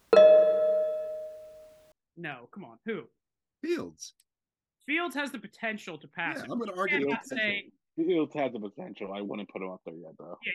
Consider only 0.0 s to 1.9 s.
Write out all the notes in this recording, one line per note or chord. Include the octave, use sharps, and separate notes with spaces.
A#4 D#5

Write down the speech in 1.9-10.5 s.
no, come on, who? Fields. Fields has the potential to pass Yeah, him. I'm going to argue with cannot say Fields has the potential. I wouldn't put him up there yet, though. Yeah,